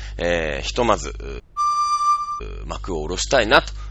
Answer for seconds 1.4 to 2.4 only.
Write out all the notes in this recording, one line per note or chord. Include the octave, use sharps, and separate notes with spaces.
D6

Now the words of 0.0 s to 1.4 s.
えー、ひとまず、